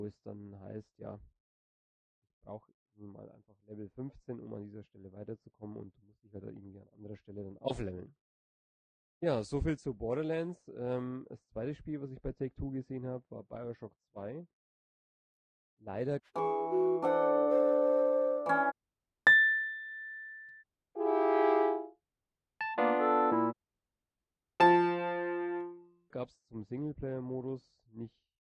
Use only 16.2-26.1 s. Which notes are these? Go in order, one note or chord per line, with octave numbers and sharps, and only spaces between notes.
E3 G#4 C#6
F#4
D4 A4 C5 F#5
C5
E3 C#4
A6
E4 F4 G4 G#4
A5
A#3 B3 D4 F4
A4
A#2 E4
F3 A5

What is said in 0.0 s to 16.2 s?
es dann heißt, ja, ich brauche mal einfach Level 15, um an dieser Stelle weiterzukommen und du musst dich halt irgendwie an anderer Stelle dann aufleveln. Ja, so viel zu Borderlands. Ähm, das zweite Spiel, was ich bei Take-Two gesehen habe, war Bioshock 2. Leider